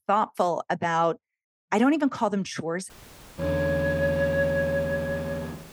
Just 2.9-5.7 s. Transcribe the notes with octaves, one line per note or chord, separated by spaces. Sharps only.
E2 D3 C#5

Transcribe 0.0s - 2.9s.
thoughtful about, I don't even call them chores